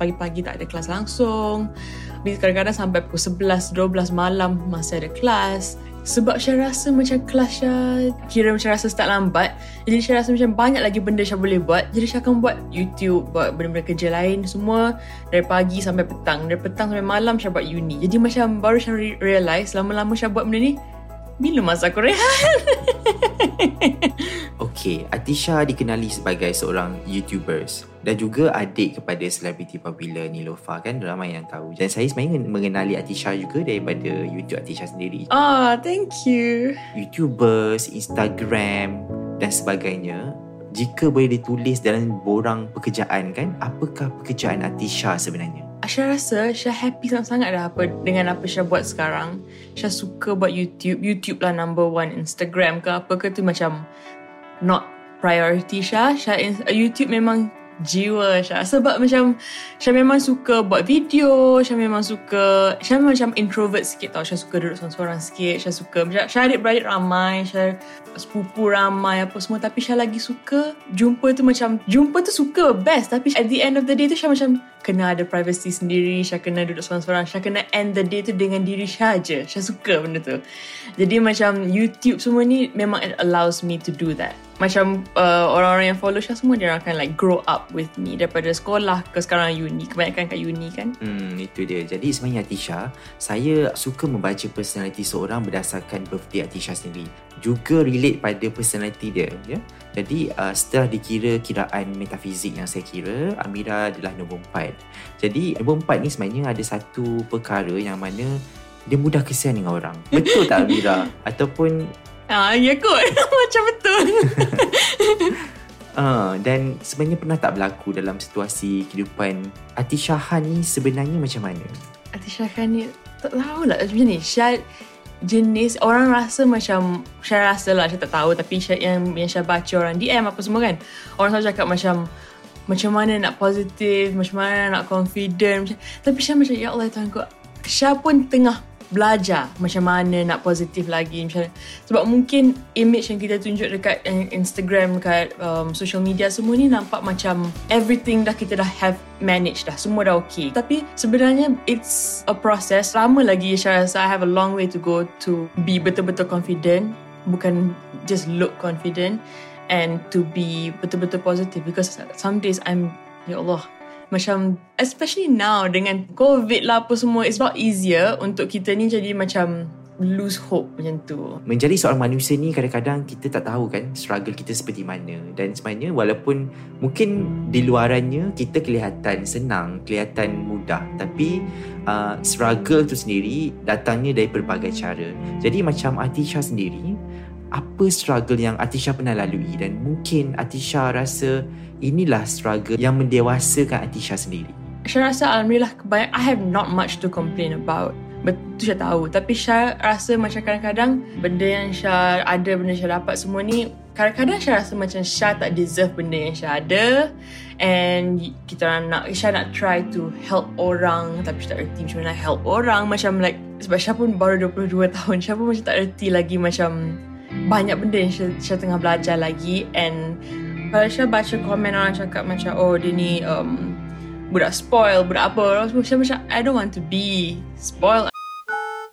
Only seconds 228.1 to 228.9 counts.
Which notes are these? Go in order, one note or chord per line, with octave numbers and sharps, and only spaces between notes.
D#6
A4 G#5 F#6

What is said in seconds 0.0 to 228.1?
Pagi-pagi tak ada kelas langsung Tapi kadang-kadang sampai pukul 11, 12 malam masih ada kelas. Sebab saya rasa macam kelas Syah Kira macam rasa start lambat. Jadi saya rasa macam banyak lagi benda saya boleh buat. Jadi saya akan buat YouTube Buat benda-benda kerja lain Semua. Dari pagi sampai petang. Dari petang sampai malam saya buat uni. Jadi macam baru saya re- realise Lama-lama saya buat benda ni Bila masa aku rehat Okey, Atisha dikenali sebagai seorang YouTubers dan juga adik kepada selebriti popular Nilofa kan ramai yang tahu. Dan saya sebenarnya mengenali Atisha juga daripada YouTube Atisha sendiri. Ah, thank you YouTubers, Instagram dan sebagainya. Jika boleh ditulis dalam borang pekerjaan kan, apakah pekerjaan Atisha sebenarnya? Syah rasa Syah happy sangat-sangat dah apa dengan apa Syah buat sekarang. Syah suka buat YouTube. YouTube lah number one. Instagram ke apa ke tu macam not priority Syah. Syah YouTube memang jiwa Syah. Sebab macam Syah memang suka buat video. Syah memang suka... Syah memang macam introvert sikit tau. Syah suka duduk seorang-seorang sikit. Syah suka... Syah adik-beradik ramai. Syah sepupu ramai apa semua. Tapi Syah lagi suka jumpa tu macam... Jumpa tu suka best. Tapi at the end of the day tu Syah macam kena ada privacy sendiri Syah kena duduk seorang-seorang Syah kena end the day tu dengan diri Syah je Syah suka benda tu jadi macam YouTube semua ni memang it allows me to do that macam uh, orang-orang yang follow Syah semua dia akan like grow up with me daripada sekolah ke sekarang uni kebanyakan kat uni kan Hmm, itu dia. Jadi sebenarnya Atisha, saya suka membaca personality seorang berdasarkan birthday Atisha sendiri. Juga relate pada personality dia, ya. Jadi uh, setelah dikira kiraan metafizik yang saya kira, Amira adalah nombor 4. Jadi nombor 4 ni sebenarnya ada satu perkara yang mana dia mudah kesian dengan orang. Betul tak Amira? Ataupun ah ya kot macam betul Uh, dan sebenarnya pernah tak berlaku dalam situasi kehidupan Atisha Han ni sebenarnya macam mana? Atisha Khan ni tak tahu lah macam ni Syah jenis orang rasa macam Syah rasa lah Syah tak tahu tapi Syah, yang yang Syah baca orang DM apa semua kan orang selalu cakap macam macam mana nak positif macam mana nak confident macam, tapi Syah macam ya Allah Tuhan ku Syah pun tengah belajar macam mana nak positif lagi macam sebab mungkin image yang kita tunjuk dekat Instagram dekat um, social media semua ni nampak macam everything dah kita dah have managed dah semua dah okay. Tapi sebenarnya it's a process. Lama lagi saya rasa I have a long way to go to be betul-betul confident. Bukan just look confident and to be betul-betul positive because some days I'm ya Allah macam especially now dengan covid lah apa semua it's not easier untuk kita ni jadi macam lose hope macam tu. Menjadi seorang manusia ni kadang-kadang kita tak tahu kan struggle kita seperti mana. Dan sebenarnya walaupun mungkin di luarannya kita kelihatan senang, kelihatan mudah. Tapi uh, struggle tu sendiri datangnya dari berbagai cara. Jadi macam Atisha sendiri apa struggle yang Atisha pernah lalui dan mungkin Atisha rasa inilah struggle yang mendewasakan Atisha sendiri. Saya rasa Alhamdulillah kebanyak, I have not much to complain about. Betul Syah tahu. Tapi Syah rasa macam kadang-kadang Benda yang Syah ada Benda Syah dapat semua ni Kadang-kadang Syah rasa macam Syah tak deserve benda yang Syah ada. And kita orang nak Syah nak try to help orang Tapi Syah tak erti macam mana help orang. Macam like Sebab Syah pun baru 22 tahun Syah pun macam tak erti lagi macam Banyak benda yang Syah, Syah tengah belajar lagi And Kalau Syah baca komen orang cakap macam Oh dia ni um, budak spoil, budak apa. Macam macam I don't want to be spoiled.